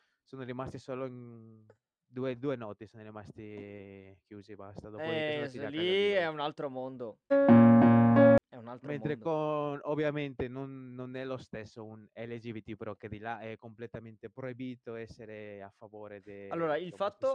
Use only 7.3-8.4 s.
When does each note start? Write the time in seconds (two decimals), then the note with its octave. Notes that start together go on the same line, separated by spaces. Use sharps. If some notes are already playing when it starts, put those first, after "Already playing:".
Already playing: C#4
7.49 A#2
7.82 A#2
8.16 C#4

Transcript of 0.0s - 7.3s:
sono rimasti solo in due, due noti, sono rimasti chiusi, basta. Sono Eh, lì è un altro mondo.